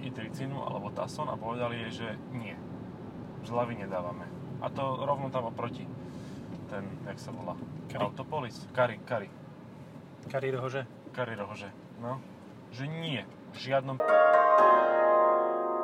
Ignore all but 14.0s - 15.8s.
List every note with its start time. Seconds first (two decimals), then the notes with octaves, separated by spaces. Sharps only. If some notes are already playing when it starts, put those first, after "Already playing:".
Already playing: D#3 A#3 G#4 D#5
14.08 C#5 F5
14.33 C5 D#5
14.58 A#2 F#3 C4 G#4 C5